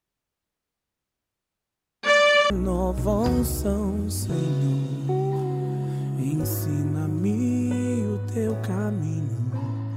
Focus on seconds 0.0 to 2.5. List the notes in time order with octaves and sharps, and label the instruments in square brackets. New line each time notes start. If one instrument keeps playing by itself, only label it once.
[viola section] D5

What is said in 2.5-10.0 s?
nova unção, Senhor. Ensina-me o teu caminho,